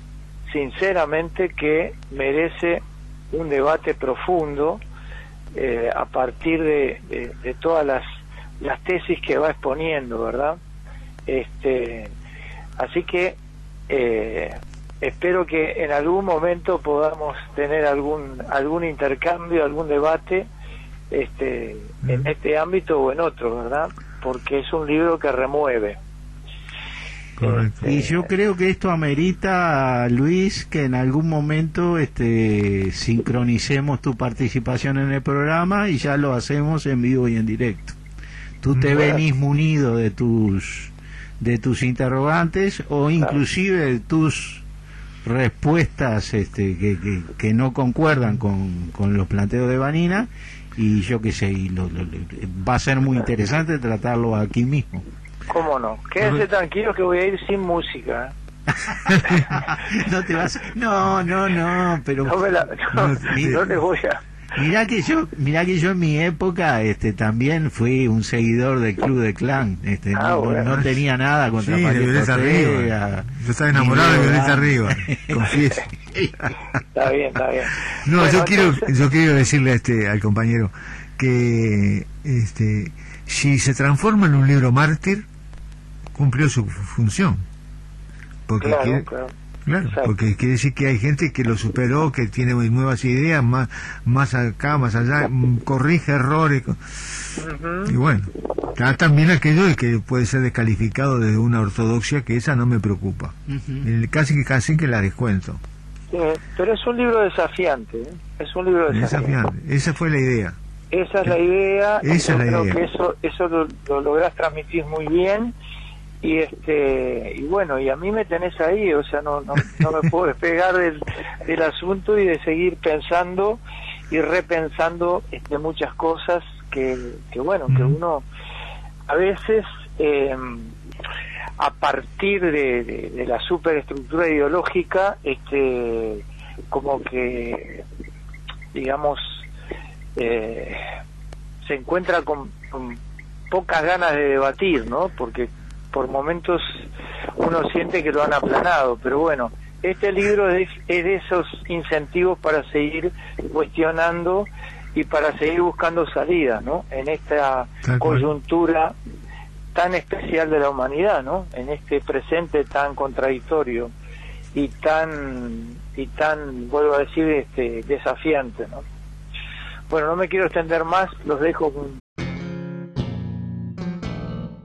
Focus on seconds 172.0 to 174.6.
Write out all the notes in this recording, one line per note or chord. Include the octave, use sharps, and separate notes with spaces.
F1 F2 G#2 C3
C#3 F3
F2 A#2 C#3
F3 F#3
D#1 A#1 A3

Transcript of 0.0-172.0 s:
sinceramente que merece un debate profundo eh, a partir de, de todas las, las tesis que va exponiendo, ¿verdad? Este, así que eh, espero que en algún momento podamos tener algún algún intercambio, algún debate este, en este ámbito o en otro, ¿verdad? Porque es un libro que remueve. Este, y yo creo que esto amerita, Luis, que en algún momento este, sincronicemos tu participación en el programa y ya lo hacemos en vivo y en directo. Tú te venís munido de tus de tus interrogantes o inclusive de tus respuestas este, que, que, no concuerdan con, con, los planteos de Vanina y yo qué sé, y va a ser muy interesante tratarlo aquí mismo. ¿Cómo no? Quédese tranquilo que voy a ir sin música. no te vas no no no pero no, me la, no, no voy a Mirá que yo, mirá que yo en mi época este también fui un seguidor del club de clan, este ah, no, tenía nada contra sí, Arriba. Yo estaba enamorado de Violeta Arriba, confieso. Está bien, está bien. No, yo quiero yo quiero decirle a este al compañero que este si se transforma en un libro mártir cumplió su función. Porque claro, Claro, porque quiere decir que hay gente que lo superó, que tiene nuevas ideas, más, más acá, más allá, mm, corrige errores. Y bueno, también aquello de que puede ser descalificado desde una ortodoxia, que esa no me preocupa. casi que casi que la descuento. Pero es un libro desafiante, ¿eh? es un libro desafiante. Esa fue la idea. Esa es la idea. Esa es la creo que eso, eso lo, lo lográs transmitir muy bien y este y bueno y a mí me tenés ahí o sea no no, no me puedo despegar del, del asunto y de seguir pensando y repensando este muchas cosas que, que bueno que uno a veces eh, a partir de, de, la superestructura ideológica este como que digamos eh, se encuentra con, con pocas ganas de debatir no porque por momentos uno siente que lo han aplanado, pero bueno, este libro es, de esos incentivos para seguir cuestionando y para seguir buscando salidas, ¿no? En esta coyuntura tan especial de la humanidad, ¿no? En este presente tan contradictorio y tan y tan vuelvo a decir este desafiante, ¿no? Bueno, no me quiero extender más, los dejo